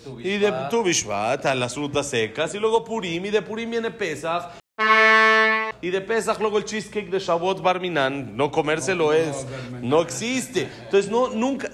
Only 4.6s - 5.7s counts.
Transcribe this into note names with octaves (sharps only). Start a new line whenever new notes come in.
A3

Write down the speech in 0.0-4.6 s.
Y de Tubishvat, las frutas secas. Y luego Purim. Y de Purim viene Pesach.